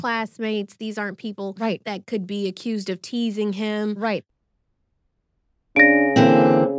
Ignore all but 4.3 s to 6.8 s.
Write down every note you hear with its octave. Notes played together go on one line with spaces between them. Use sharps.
C#3 D4 A#6 D7
D3 E3 A#3 C4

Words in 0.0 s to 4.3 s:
his classmates. These aren't people right. that could be accused of teasing him Right.